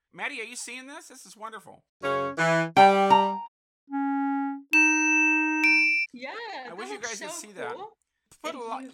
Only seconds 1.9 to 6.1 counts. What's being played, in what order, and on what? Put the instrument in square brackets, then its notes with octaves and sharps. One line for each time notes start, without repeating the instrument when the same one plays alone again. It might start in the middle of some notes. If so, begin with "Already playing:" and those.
[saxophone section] F#2 C#3 C#4
E3
[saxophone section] G3 [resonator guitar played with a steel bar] G5
[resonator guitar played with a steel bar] A#5
[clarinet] C#4
[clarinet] D#4 [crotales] E7
[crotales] D7